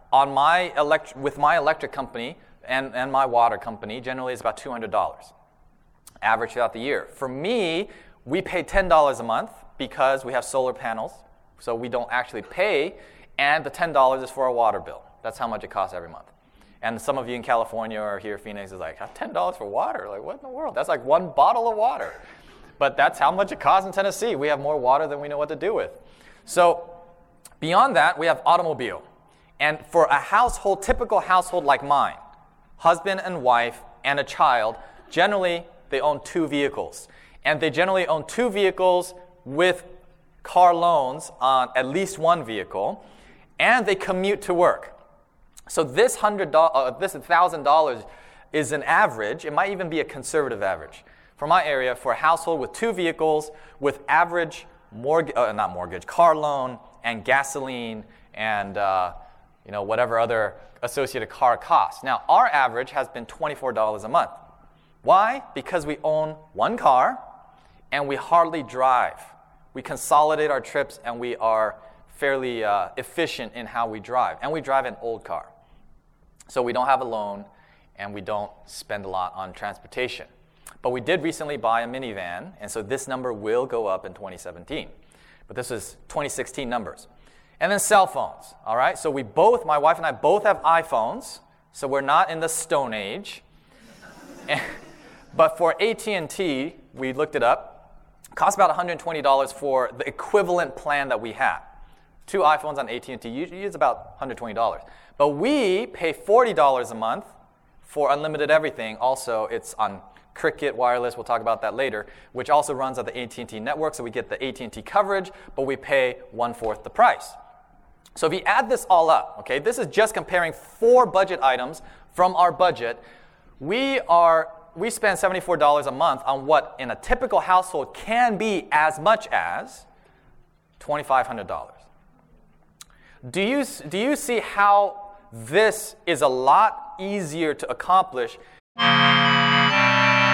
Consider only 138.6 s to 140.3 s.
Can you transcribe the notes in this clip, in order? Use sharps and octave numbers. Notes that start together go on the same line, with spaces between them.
C#3 F3 A#3 C6
B5
B2 G3 C4 A5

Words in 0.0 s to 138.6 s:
on my elect- with my electric company and, and my water company, generally is about $200 average throughout the year. For me, we pay $10 a month because we have solar panels, so we don't actually pay, and the $10 is for our water bill. That's how much it costs every month. And some of you in California or here, in Phoenix, is like, $10 for water? Like, what in the world? That's like one bottle of water. But that's how much it costs in Tennessee. We have more water than we know what to do with. So, beyond that, we have automobile. And for a household, typical household like mine, husband and wife and a child, generally they own two vehicles. And they generally own two vehicles with car loans on at least one vehicle, and they commute to work. So this hundred uh, this thousand dollars is an average. It might even be a conservative average for my area for a household with two vehicles with average mortgage, uh, not mortgage, car loan and gasoline and uh, you know whatever other associated car costs. Now our average has been twenty four dollars a month. Why? Because we own one car and we hardly drive. We consolidate our trips and we are fairly uh, efficient in how we drive. And we drive an old car. So we don't have a loan and we don't spend a lot on transportation. But we did recently buy a minivan, and so this number will go up in 2017. But this is 2016 numbers. And then cell phones, all right? So we both, my wife and I both have iPhones, so we're not in the stone age. but for AT&T, we looked it up, Cost about $120 for the equivalent plan that we have. Two iPhones on AT&T use about $120. But we pay $40 a month for unlimited everything. Also, it's on Cricket Wireless. We'll talk about that later, which also runs on the AT&T network. So we get the AT&T coverage, but we pay one fourth the price. So if you add this all up, okay, this is just comparing four budget items from our budget. We are we spend $74 a month on what in a typical household can be as much as $2,500. Do you, do you see how this is a lot easier to accomplish